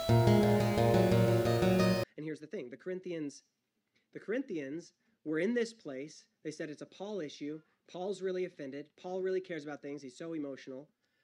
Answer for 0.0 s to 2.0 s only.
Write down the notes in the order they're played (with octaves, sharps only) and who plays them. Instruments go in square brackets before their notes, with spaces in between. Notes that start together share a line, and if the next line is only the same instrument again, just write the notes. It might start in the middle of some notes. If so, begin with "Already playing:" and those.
Already playing: [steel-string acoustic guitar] E5
A#2
G#3
A#2
G#3
A#2
F#3
A#2
F#3
A#2 D#5
F#3
A#2 D#5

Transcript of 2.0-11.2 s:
And here's the thing the Corinthians, the Corinthians were in this place. They said it's a Paul issue. Paul's really offended. Paul really cares about things. He's so emotional.